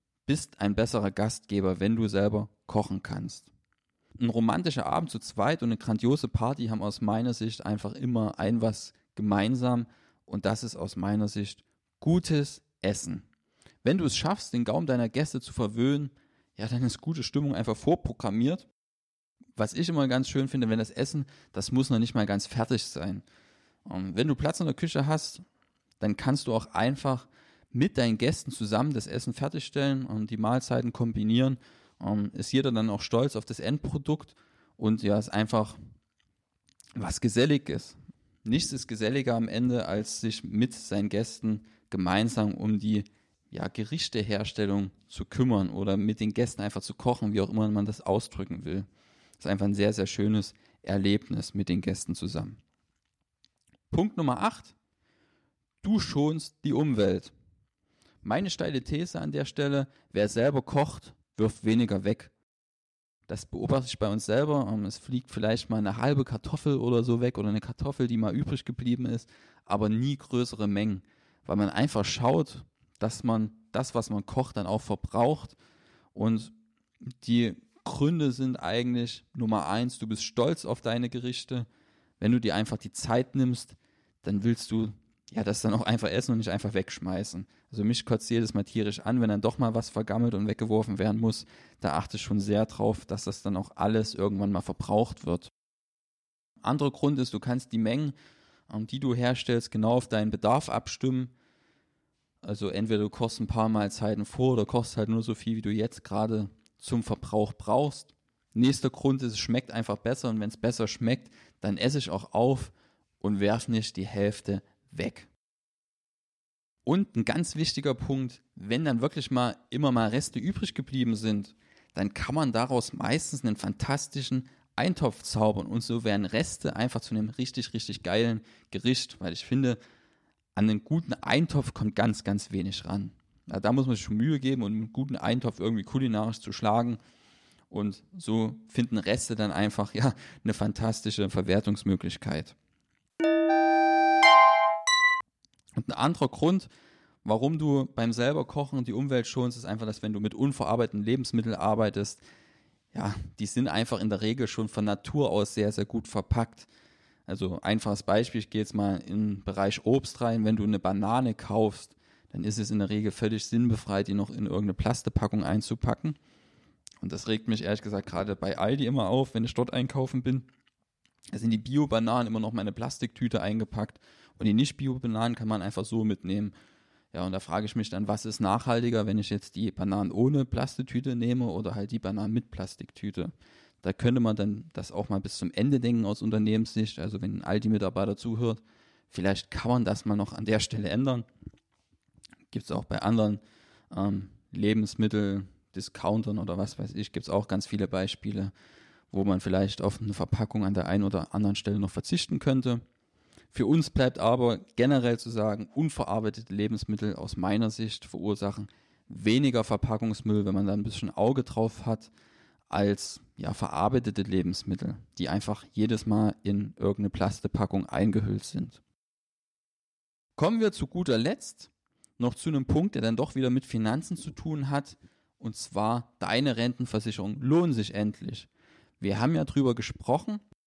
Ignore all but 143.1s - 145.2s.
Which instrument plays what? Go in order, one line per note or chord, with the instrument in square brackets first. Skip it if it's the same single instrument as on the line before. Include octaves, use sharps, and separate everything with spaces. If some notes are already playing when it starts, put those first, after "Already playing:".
[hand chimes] E4 D#5
[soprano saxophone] G5
[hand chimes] E5 G#5 [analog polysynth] C6
[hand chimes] C6 [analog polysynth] B6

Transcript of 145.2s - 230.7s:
Und ein anderer Grund, warum du beim selber Kochen die Umwelt schonst, ist einfach, dass wenn du mit unverarbeiteten Lebensmitteln arbeitest, ja, die sind einfach in der Regel schon von Natur aus sehr, sehr gut verpackt. Also einfaches Beispiel, ich gehe jetzt mal in den Bereich Obst rein, wenn du eine Banane kaufst, dann ist es in der Regel völlig sinnbefreit, die noch in irgendeine Plastepackung einzupacken. Und das regt mich ehrlich gesagt gerade bei Aldi immer auf, wenn ich dort einkaufen bin. Da sind die Bio-Bananen immer noch meine Plastiktüte eingepackt und die Nicht-Bio-Bananen kann man einfach so mitnehmen. Ja, und da frage ich mich dann, was ist nachhaltiger, wenn ich jetzt die Bananen ohne Plastiktüte nehme oder halt die Bananen mit Plastiktüte? Da könnte man dann das auch mal bis zum Ende denken aus Unternehmenssicht. Also wenn ein Aldi-Mitarbeiter zuhört, vielleicht kann man das mal noch an der Stelle ändern. Gibt es auch bei anderen ähm, Lebensmittel, Discountern oder was weiß ich, gibt es auch ganz viele Beispiele, wo man vielleicht auf eine Verpackung an der einen oder anderen Stelle noch verzichten könnte. Für uns bleibt aber generell zu sagen, unverarbeitete Lebensmittel aus meiner Sicht verursachen weniger Verpackungsmüll, wenn man da ein bisschen Auge drauf hat, als ja verarbeitete Lebensmittel, die einfach jedes Mal in irgendeine Plastepackung eingehüllt sind. Kommen wir zu guter Letzt noch zu einem Punkt, der dann doch wieder mit Finanzen zu tun hat, und zwar deine Rentenversicherung lohnt sich endlich. Wir haben ja drüber gesprochen,